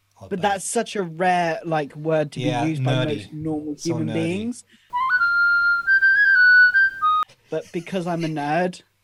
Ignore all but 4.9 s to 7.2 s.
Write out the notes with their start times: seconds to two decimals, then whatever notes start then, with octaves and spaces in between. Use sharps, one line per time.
4.93 B5
5.00 C6
5.10 F#6
5.19 F6
5.87 G6
6.01 G6
6.16 G#6
6.25 G6
6.35 F#6
6.74 G6
7.02 D#6